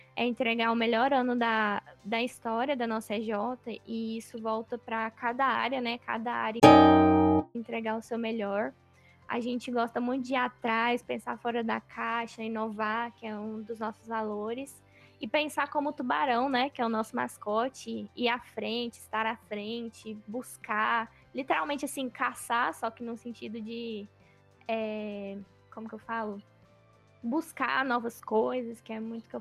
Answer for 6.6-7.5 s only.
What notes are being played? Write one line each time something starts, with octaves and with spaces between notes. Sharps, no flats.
F#2 D#4 G5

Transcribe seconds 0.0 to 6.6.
é entregar o melhor ano da, da história da nossa EJ, e isso volta para cada área, né? Cada área